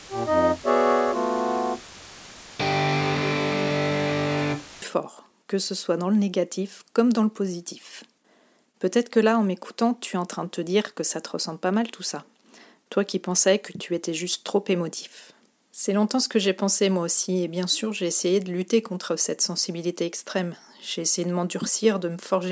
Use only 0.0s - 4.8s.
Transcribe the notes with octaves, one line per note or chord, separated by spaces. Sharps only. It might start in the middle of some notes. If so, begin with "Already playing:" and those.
A#2 G4
F2 D#4 D#5
B3 F#4 G#4 C#5 D5 E5
A3 B3 F4 F#4
D3 G4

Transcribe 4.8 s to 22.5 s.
fort, que ce soit dans le négatif comme dans le positif. Peut-être que là, en m'écoutant, tu es en train de te dire que ça te ressemble pas mal tout ça toi qui pensais que tu étais juste trop émotif. C'est longtemps ce que j'ai pensé moi aussi, et bien sûr j'ai essayé de lutter contre cette sensibilité extrême. J'ai essayé de m'endurcir, de me forger